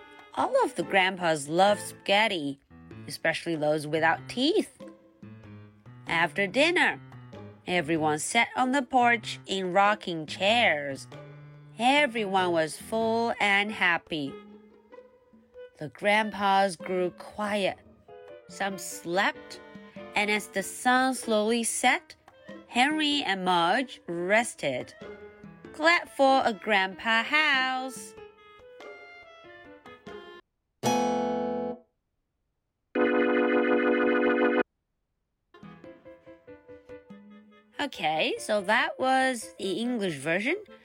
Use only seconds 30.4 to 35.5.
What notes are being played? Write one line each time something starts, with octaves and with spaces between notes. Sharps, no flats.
F2 A3 B3 E4 G#5
B3 D4 F4 G#4 B4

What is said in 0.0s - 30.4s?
all of the grandpas loved spaghetti, especially those without teeth. After dinner, everyone sat on the porch in rocking chairs. Everyone was full and happy. The grandpas grew quiet. Some slept, and as the sun slowly set, Henry and Mudge rested. Glad for a grandpa house.